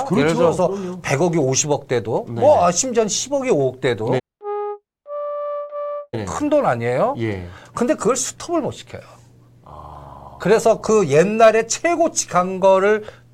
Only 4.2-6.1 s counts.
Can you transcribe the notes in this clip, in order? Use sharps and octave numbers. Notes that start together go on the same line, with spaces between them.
G#4
D5
D5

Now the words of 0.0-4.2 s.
그렇죠. 예를 들어서 그럼요. 100억이 50억 돼도 네네. 뭐 아, 심지어 10억이 5억 돼도.